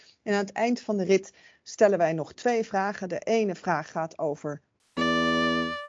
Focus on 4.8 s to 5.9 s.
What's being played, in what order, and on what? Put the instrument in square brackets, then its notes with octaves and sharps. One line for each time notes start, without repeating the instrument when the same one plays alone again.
[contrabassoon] E2 [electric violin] D5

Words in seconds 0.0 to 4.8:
En aan het eind van de rit stellen wij nog twee vragen. De ene vraag gaat over